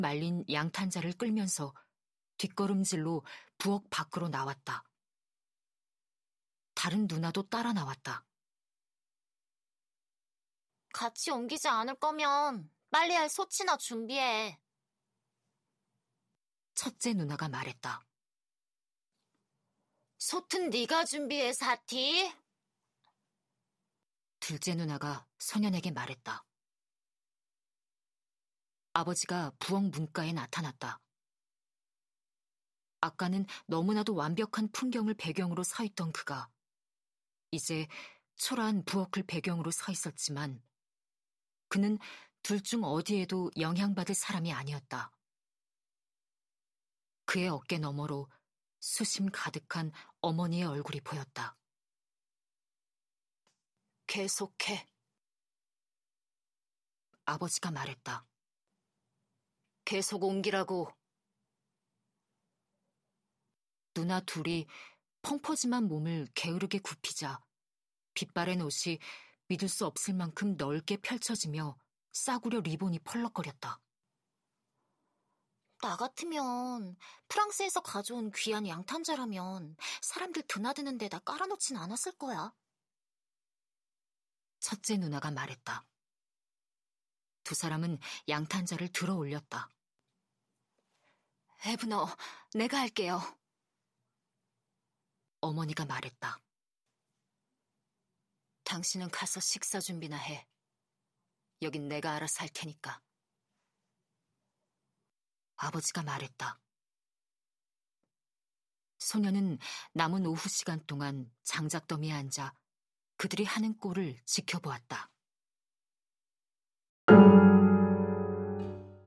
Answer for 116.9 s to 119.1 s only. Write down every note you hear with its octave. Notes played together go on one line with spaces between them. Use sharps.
G2 F#3 G3 G#4 A4 F6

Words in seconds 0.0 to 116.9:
말린 양탄자를 끌면서 뒷걸음질로 부엌 밖으로 나왔다. 다른 누나도 따라 나왔다. 같이 옮기지 않을 거면 빨리 할 소치나 준비해. 첫째 누나가 말했다. 소튼 네가 준비해, 사티. 둘째 누나가 소년에게 말했다. 아버지가 부엌 문가에 나타났다. 아까는 너무나도 완벽한 풍경을 배경으로 서 있던 그가 이제 초라한 부엌을 배경으로 서 있었지만 그는 둘중 어디에도 영향받을 사람이 아니었다. 그의 어깨 너머로 수심 가득한 어머니의 얼굴이 보였다. 계속해. 아버지가 말했다. 계속 옮기라고. 누나 둘이 펑퍼짐한 몸을 게으르게 굽히자 빗바랜 옷이 믿을 수 없을 만큼 넓게 펼쳐지며 싸구려 리본이 펄럭거렸다. 나 같으면 프랑스에서 가져온 귀한 양탄자라면 사람들 드나드는 데다 깔아놓진 않았을 거야. 첫째 누나가 말했다. 두 사람은 양탄자를 들어 올렸다. 에브너, 내가 할게요. 어머니가 말했다. 당신은 가서 식사 준비나 해. 여긴 내가 알아서 할 테니까. 아버지가 말했다. 소녀는 남은 오후 시간 동안 장작더미에 앉아 그들이 하는 꼴을 지켜보았다.